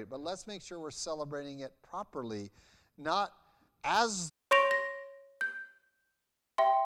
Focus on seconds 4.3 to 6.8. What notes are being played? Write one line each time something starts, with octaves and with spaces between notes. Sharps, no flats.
C#5 C6 C#6 A#6 D7 F7
A#6
G6
E5 G5 C6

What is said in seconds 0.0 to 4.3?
it. But let's make sure we're celebrating it properly, not as